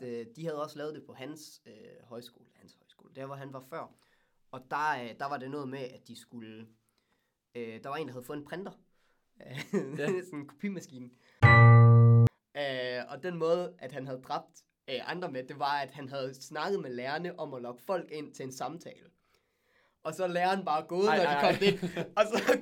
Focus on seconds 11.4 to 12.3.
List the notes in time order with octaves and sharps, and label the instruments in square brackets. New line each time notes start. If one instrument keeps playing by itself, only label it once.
[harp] A#2 B6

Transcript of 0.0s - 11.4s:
ja. øh, de havde også lavet det på hans øh, højskole, hans højskole, der hvor han var før. Og der, øh, der var det noget med, at de skulle... Øh, der var en, der havde fået en printer. ja. sådan en kopimaskine.